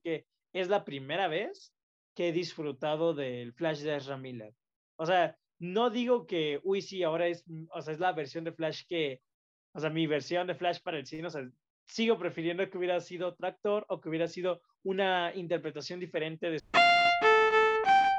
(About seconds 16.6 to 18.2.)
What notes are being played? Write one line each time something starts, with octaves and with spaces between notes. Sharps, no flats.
F5
A4
A4
G5